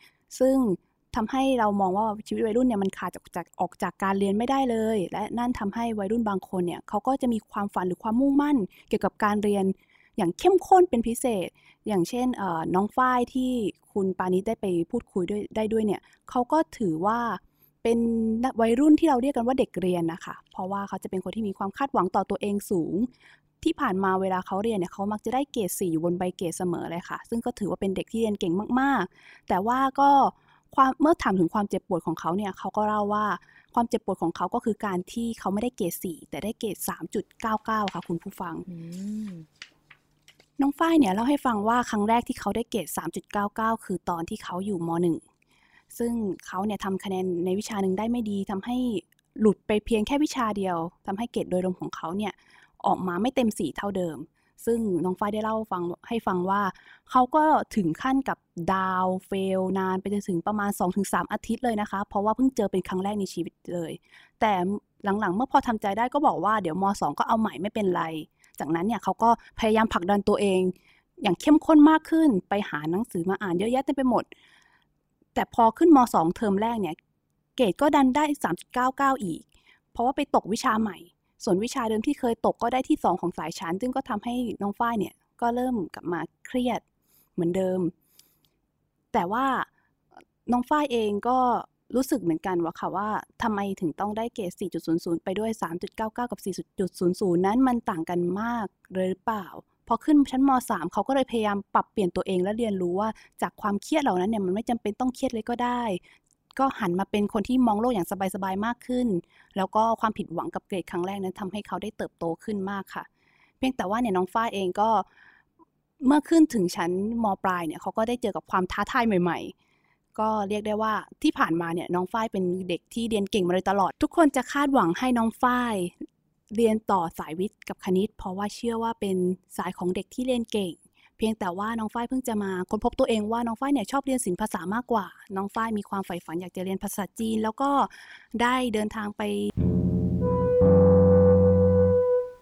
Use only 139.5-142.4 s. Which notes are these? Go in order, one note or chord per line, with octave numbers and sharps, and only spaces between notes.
B1 F2
B4
F#2 E3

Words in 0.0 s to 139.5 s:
ซึ่งทำให้เรามองว่าชีวิตวัยรุ่นเนี่ยมันขาดจากจากออกจากการเรียนไม่ได้เลย และนั่นทำให้วัยรุ่นบางคนเนี่ยเขาก็จะมีความฝันหรือความมุ่งมั่นเกี่ยวกับการเรียนอย่างเข้มข้นเป็นพิเศษอย่างเช่นน้องฝ้ายที่คุณปานิชได้ไปพูดคุยด้วยได้ด้วยเนี่ยเขาก็ถือว่าเป็นวัยรุ่นที่เราเรียกกันว่าเด็กเรียนนะคะ เพราะว่าเขาจะเป็นคนที่มีความคาดหวังต่อตัวเองสูงที่ผ่านมาเวลาเขาเรียนเนี่ยเขามักจะได้เกรดสี่อยู่บนใบเกรดเสมอเลยค่ะ ซึ่งก็ถือว่าเป็นเด็กที่เรียนเก่งมาก ๆ แต่ว่าก็ความเมื่อถามถึงความเจ็บปวดของเขาเนี่ยเขาก็เล่าว่าความเจ็บปวดของเขาก็คือการที่เขาไม่ได้เกรดสี่แต่ได้เกรดสามจุดเก้าเก้าค่ะ คุณผู้ฟังน้องฝ้ายเนี่ยเล่าให้ฟังว่าครั้งแรกที่เขาได้เกรด 3.99คือตอนที่เขาอยู่ม .1 ซึ่ง เขาเนี่ยทำคะแนนในวิชาหนึ่งได้ไม่ดีทำให้หลุดไปเพียงแค่วิชาเดียวทำให้เกรดโดยรวมของเขาเนี่ยออกมาไม่เต็มสีเท่าเดิมซึ่งน้องฝ้ายได้เล่าฟังให้ฟังว่าเขาก็ถึงขั้นกับดาวเฟล นานไปจนถึงประมาณ 2-3 อาทิตย์เลยนะคะ เพราะว่าเพิ่งเจอเป็นครั้งแรกในชีวิตเลย แต่ หลังๆ เมื่อพอทำใจได้ก็บอกว่าเดี๋ยวม .2 ก็เอาใหม่ไม่เป็นไร จากนั้นเนี่ยเขาก็พยายามผลักดันตัวเองอย่างเข้มข้นมากขึ้นไปหาหนังสือมาอ่านเยอะแยะเต็มไปหมด แต่พอขึ้นม .2 เทอมแรกเนี่ย เกรดก็ดันได้ 3.99 อีก เพราะว่าไปตกวิชาใหม่ ส่วนวิชาเดิมที่เคยตกก็ได้ที่ 2 ของสายชั้น ซึ่งก็ทำให้น้องฝ้ายเนี่ยก็เริ่มกลับมาเครียด เหมือนเดิมแต่ว่าน้องฝ้ายเองก็รู้สึกเหมือนกันว่าค่ะว่าทำไมถึงต้องได้เกรด 4.00 ไปด้วย 3.99 กับ 4.00 นั้นมันต่างกันมากเลยหรือเปล่า พอขึ้นชั้นม .3 เขาก็เลยพยายามปรับเปลี่ยนตัวเองและเรียนรู้ว่า จากความเครียดเหล่านั้นเนี่ยมันไม่จำเป็นต้องเครียดเลยก็ได้ก็หันมาเป็นคนที่มองโลกอย่างสบายๆมากขึ้นแล้วก็ความผิดหวังกับเกรดครั้งแรกนั้นทำให้เขาได้เติบโตขึ้นมากค่ะเพียงแต่ว่าเนี่ยน้องฝ้าเองก็เมื่อขึ้นถึงชั้นมปลายเนี่ยเขาก็ได้เจอกับความท้าทายใหม่ๆก็เรียกได้ว่าที่ผ่านมาเนี่ยน้องฝ้ายเป็นเด็กที่เรียนเก่งมาโดยตลอด ทุกคนจะคาดหวังให้น้องฝ้ายเรียนต่อสายวิทย์กับคณิต เพราะว่าเชื่อว่าเป็นสายของเด็กที่เรียนเก่งพียงแต่ว่าน้องฝ้ายเพิ่งจะมาค้นพบตัวเองว่าน้องฝ้ายเนี่ยชอบเรียนศิลปภาษามากกว่า น้องฝ้ายมีความใฝ่ฝันอยากจะเรียนภาษาจีน แล้วก็ได้เดินทางไป